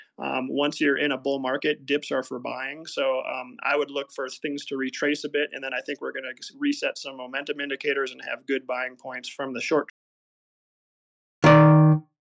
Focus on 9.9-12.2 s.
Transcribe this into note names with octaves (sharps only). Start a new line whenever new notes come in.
D#3 D5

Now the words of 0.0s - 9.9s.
Um, once you're in a bull market, dips are for buying. So, um, I would look for things to retrace a bit, and then I think we're going to reset some momentum indicators and have good buying points from the short